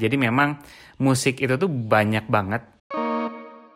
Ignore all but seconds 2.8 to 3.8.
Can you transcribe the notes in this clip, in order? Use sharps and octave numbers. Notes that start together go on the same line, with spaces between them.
A#3 D#4 C#5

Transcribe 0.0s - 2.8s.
Jadi memang musik itu tuh banyak banget